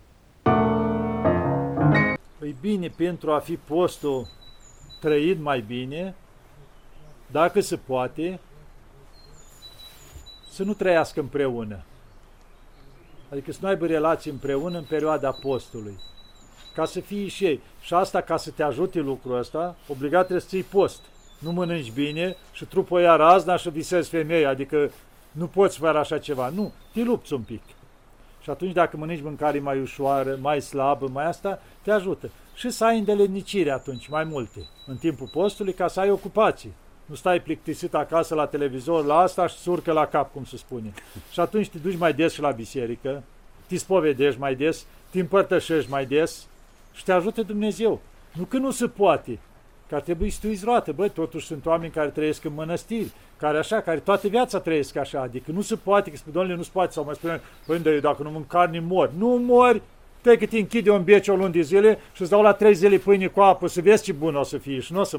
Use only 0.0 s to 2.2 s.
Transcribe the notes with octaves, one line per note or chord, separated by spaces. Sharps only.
E1 A3 F#5 D6
F2 D#5
C#2
G#1 D2
G#3 C4 A#6 C#7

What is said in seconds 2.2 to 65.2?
e bine pentru a fi postul trăit mai bine, dacă se poate, să nu trăiască împreună. Adică să nu aibă relații împreună în perioada postului. Ca să fie și ei. Și asta, ca să te ajute lucrul ăsta, obligat trebuie să ții post. Nu mănânci bine și trupul ia razna și visezi femei, adică nu poți fără așa ceva. Nu, te lupți un pic. Și atunci dacă mănânci mâncare mai ușoară, mai slabă, mai asta, te ajută. Și să ai îndeletnicire atunci, mai multe, în timpul postului, ca să ai ocupații. Nu stai plictisit acasă la televizor la asta și surcă la cap, cum se spune. Și atunci te duci mai des și la biserică, te spovedești mai des, te împărtășești mai des și te ajută Dumnezeu. Nu că nu se poate, că ar trebui să tu izroate. Băi, totuși sunt oameni care trăiesc în mănăstiri, care așa, care toată viața trăiesc așa. Adică nu se poate, că spune, domnule, nu se poate, sau mai spune, păi, dacă nu mânc carne, mor. Nu mori, te că te închide un beci o luni de zile și îți dau la trei zile pâine cu apă să vezi ce bun o să fie și nu o să